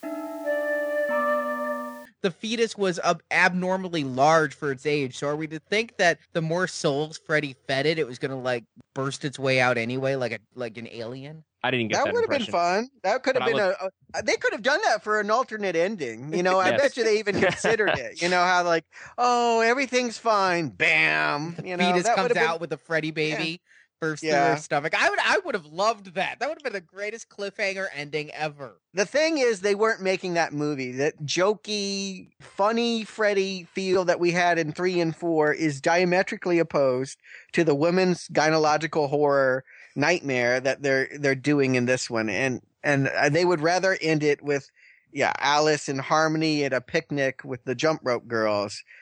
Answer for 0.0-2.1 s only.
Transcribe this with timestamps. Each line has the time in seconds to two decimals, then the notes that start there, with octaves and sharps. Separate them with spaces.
0.03 D4 D#4 E5
0.44 D5
1.09 B3 A#5 D6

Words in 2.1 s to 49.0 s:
the fetus was ab- abnormally large for its age, so are we to think that the more souls Freddy fed it, it was going to like burst its way out anyway, like a like an alien? I didn't get That that, would have been fun. That could have But I been a, a. They could have done that for an alternate ending. You know, I bet you they even considered it. You know how like, oh, everything's fine. Bam. You know, fetus that comes would have out with a Freddy baby burst through her stomach. I would I would have loved that. That would have been the greatest cliffhanger ending ever. The thing is, they weren't making that movie. That jokey, funny Freddy feel that we had in three and four is diametrically opposed to the women's gynecological horror nightmare that they're they're doing in this one, and and uh, they would rather end it with, yeah, Alice in Harmony at a picnic with the jump rope girls